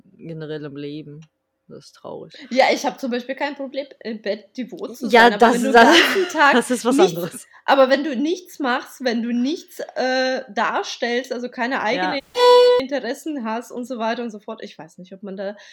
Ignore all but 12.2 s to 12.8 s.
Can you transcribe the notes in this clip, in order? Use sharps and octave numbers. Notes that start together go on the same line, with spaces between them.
B4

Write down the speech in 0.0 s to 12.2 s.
generell im Leben. Das ist traurig. Ja, ich habe zum Beispiel kein Problem, im Bett devot zu Ja, sein. das wenn du ist- Tag Das ist was nichts, anderes. Aber wenn du nichts machst, wenn du nichts äh, darstellst, also keine eigenen Ja.